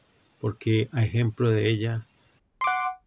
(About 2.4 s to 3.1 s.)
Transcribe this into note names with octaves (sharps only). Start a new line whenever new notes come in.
F#5 C6 D6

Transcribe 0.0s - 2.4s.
porque a ejemplo de ella